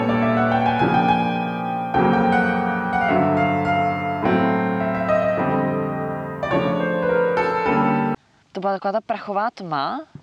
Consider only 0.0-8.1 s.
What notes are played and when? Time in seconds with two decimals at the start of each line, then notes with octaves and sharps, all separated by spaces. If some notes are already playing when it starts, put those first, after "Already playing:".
Already playing: A#2 G3 B3 D4 A4 C#5
0.09 D5
0.22 E5
0.37 F#5
0.52 G5
0.66 G#5
0.79 C#3 F3 A#3 D4 G#5
0.94 G5
1.08 G#5
1.94 F2 C#3 F#3 A#3 G5
2.13 G5
2.32 F#5
2.93 F#5
3.01 F5
3.08 G2 D3 F#3 E5
3.37 F5
3.65 F5
4.22 A2 F#3 A3 C4
4.80 E5
4.95 E5
5.09 D#5
5.22 D#5
5.37 F2 D3 G3 C4
6.43 D5
6.51 C#3 F3 A3 D4 C#5
6.80 C5
7.02 B4
7.09 A#4
7.37 A4
7.65 D3 G3 A#3 C#4 A4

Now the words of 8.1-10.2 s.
To byla taková ta prachová tma,